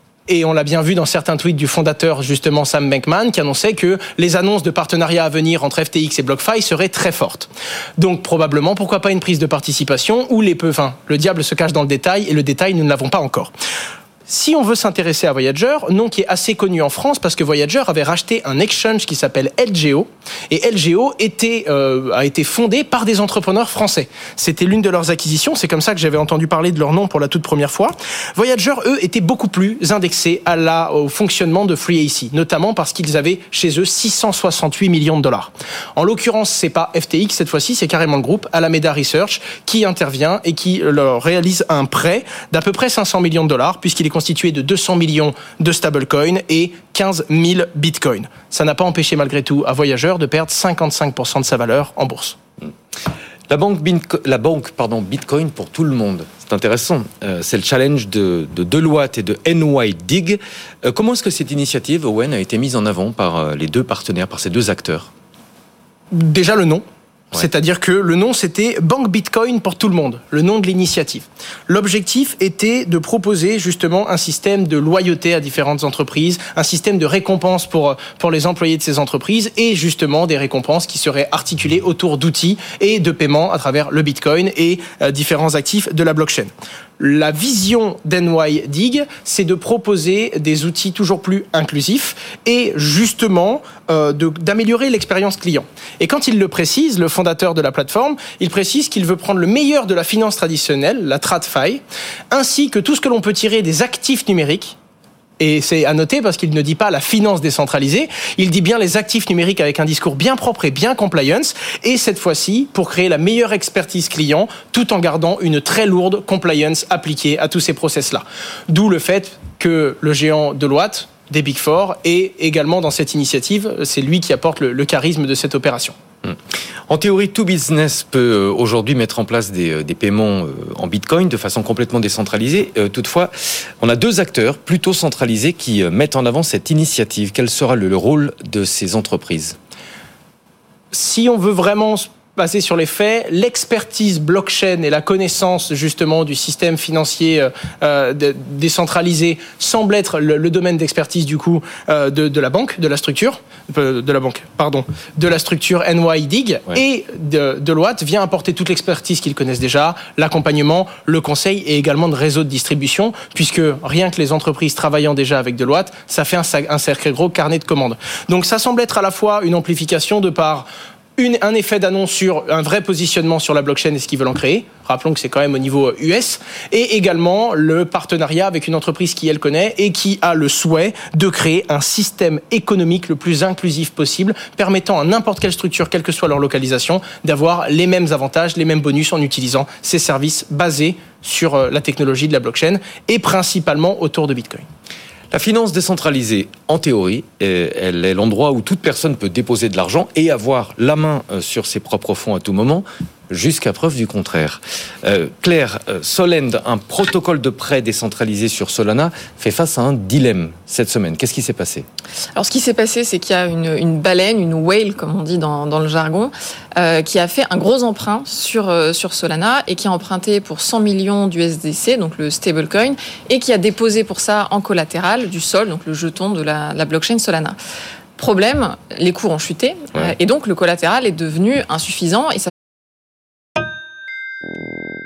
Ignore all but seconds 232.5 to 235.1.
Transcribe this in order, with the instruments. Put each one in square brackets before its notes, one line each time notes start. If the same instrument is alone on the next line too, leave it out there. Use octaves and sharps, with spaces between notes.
[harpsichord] D#4 [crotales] G6
[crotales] C7
[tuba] E1